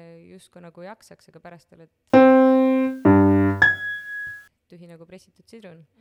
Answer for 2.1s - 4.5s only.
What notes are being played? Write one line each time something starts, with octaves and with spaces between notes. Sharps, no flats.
C4
G2
G#6